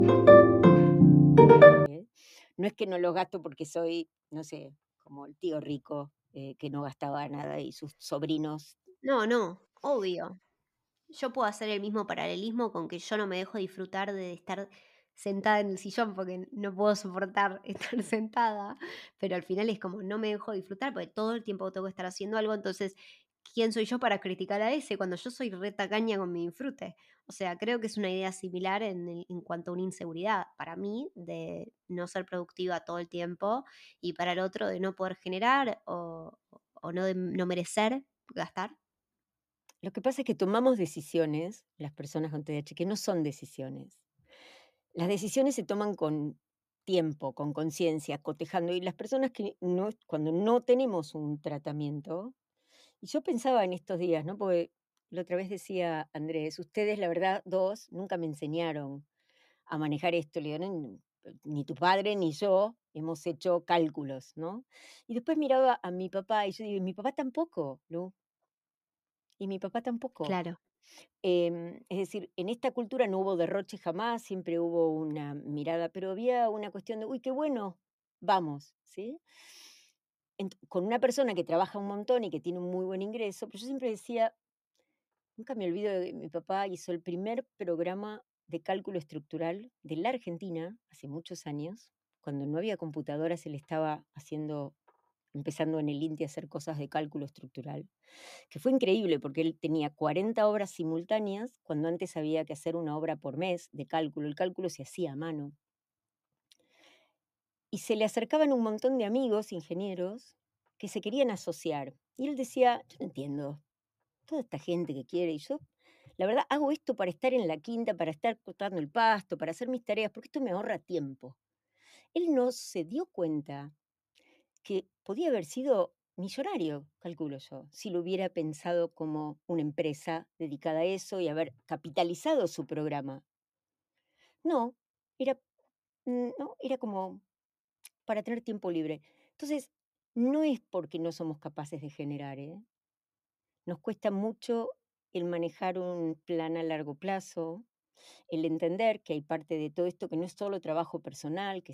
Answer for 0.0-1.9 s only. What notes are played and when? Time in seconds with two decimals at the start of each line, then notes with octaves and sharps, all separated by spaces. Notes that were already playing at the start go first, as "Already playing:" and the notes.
Already playing: A2 G3 C4 F4
0.08 C5
0.27 A2 G3 C4 F4 D5
0.63 D3 F3 C4 F4 C5
1.00 D3 F3 C4 F4
1.37 D#3 G3 A#3 A#4
1.49 A#4
1.62 D5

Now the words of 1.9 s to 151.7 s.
¿eh? No es que no lo gasto porque soy, no sé, como el tío rico eh, que no gastaba nada y sus sobrinos. No, no, obvio yo puedo hacer el mismo paralelismo con que yo no me dejo disfrutar de estar sentada en el sillón porque no puedo soportar estar sentada, pero al final es como no me dejo disfrutar porque todo el tiempo tengo que estar haciendo algo, entonces, ¿quién soy yo para criticar a ese cuando yo soy retacaña con mi disfrute? O sea, creo que es una idea similar en, en cuanto a una inseguridad para mí de no ser productiva todo el tiempo y para el otro de no poder generar o, o no, de, no merecer gastar. Lo que pasa es que tomamos decisiones, las personas con TDAH, que no son decisiones. Las decisiones se toman con tiempo, con conciencia, cotejando. Y las personas que no, cuando no tenemos un tratamiento, y yo pensaba en estos días, ¿no? Porque la otra vez decía Andrés, ustedes, la verdad, dos, nunca me enseñaron a manejar esto. Ni tu padre ni yo hemos hecho cálculos, ¿no? Y después miraba a mi papá y yo digo, mi papá tampoco, ¿no? Y mi papá tampoco. Claro. Em, es decir, en esta cultura no hubo derroche jamás, siempre hubo una mirada, pero había una cuestión de, uy, qué bueno, vamos, ¿sí? con una persona que trabaja un montón y que tiene un muy buen ingreso, pero yo siempre decía, nunca me olvido de que mi papá hizo el primer programa de cálculo estructural de la Argentina hace muchos años, cuando no había computadoras, él estaba haciendo empezando en el INTI a hacer cosas de cálculo estructural, que fue increíble porque él tenía 40 obras simultáneas cuando antes había que hacer una obra por mes de cálculo. El cálculo se hacía a mano. Y se le acercaban un montón de amigos, ingenieros, que se querían asociar. Y él decía, yo no entiendo, toda esta gente que quiere, y yo, la verdad, hago esto para estar en la quinta, para estar cortando el pasto, para hacer mis tareas, porque esto me ahorra tiempo. Él no se dio cuenta que podía haber sido millonario, calculo yo, si lo hubiera pensado como una empresa dedicada a eso y haber capitalizado su programa. No, era, mm, no, era como para tener tiempo libre. Entonces, no es porque no somos capaces de generar, ¿eh? Nos cuesta mucho el manejar un plan a largo plazo, el entender que hay parte de todo esto que no es solo trabajo personal, que